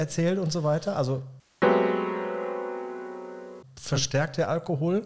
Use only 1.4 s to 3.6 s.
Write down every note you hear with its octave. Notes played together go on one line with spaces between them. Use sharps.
F#3 G#3 A3 B3 C4 G4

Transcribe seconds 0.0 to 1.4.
erzählt und so weiter. Also